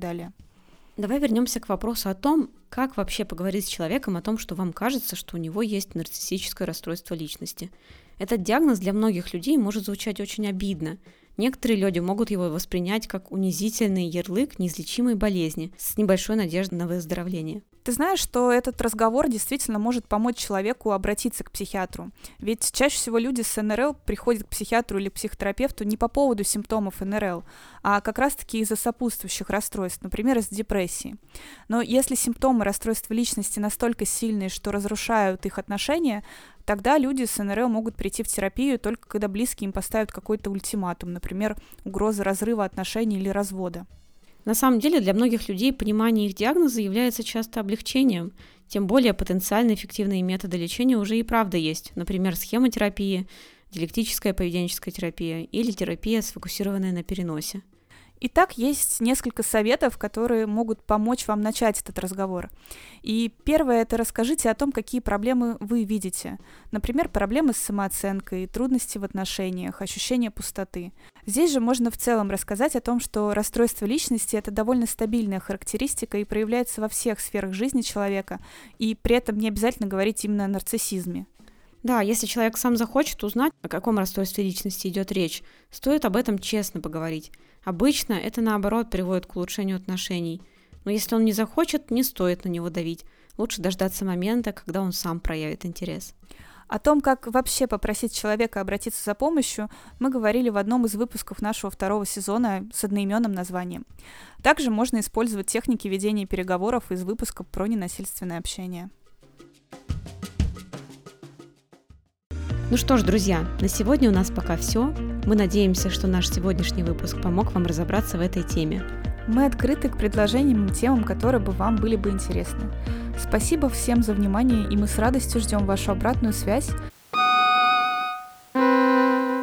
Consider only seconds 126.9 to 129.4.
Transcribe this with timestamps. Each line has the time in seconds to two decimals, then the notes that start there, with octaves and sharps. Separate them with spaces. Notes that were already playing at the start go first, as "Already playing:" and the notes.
127.14 F#5 D#6
128.55 C4 B4